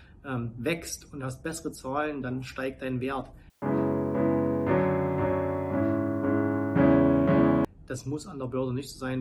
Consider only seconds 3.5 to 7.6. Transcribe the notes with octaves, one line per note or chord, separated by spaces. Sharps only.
F#2 C#3 G#3 B3 E4
F#2 C#3 G#3 B3 E4
F#2 D3 F#3
F#2 D3 F#3
G#2 G#3 C#4 E4
G#2 G#3 C#4 E4
E2 C#3 G#3 C#4 E4
E2 C#3 G#3 C#4 E4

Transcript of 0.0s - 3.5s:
ähm, wächst und hast bessere Zahlen, dann steigt dein Wert.